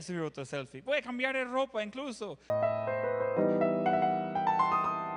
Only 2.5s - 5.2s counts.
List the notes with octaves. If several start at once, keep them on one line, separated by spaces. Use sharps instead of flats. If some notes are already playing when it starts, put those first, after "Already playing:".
Already playing: A2 D#5
E5
C5
B4
C5
E3 G3 B3 D#4 D#5
E5
F#5
E5
F#5
G5
A5
C6
D#6
D#6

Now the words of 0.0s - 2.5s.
subir otra selfie. Voy a cambiar de ropa incluso